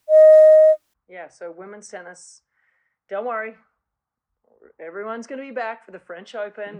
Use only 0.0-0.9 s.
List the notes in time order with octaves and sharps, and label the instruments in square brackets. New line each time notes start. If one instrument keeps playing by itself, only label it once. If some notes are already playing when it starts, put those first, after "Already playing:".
[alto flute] D#5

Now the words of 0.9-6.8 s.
Yeah, so women's tennis, don't worry. Everyone's going to be back for the French Open.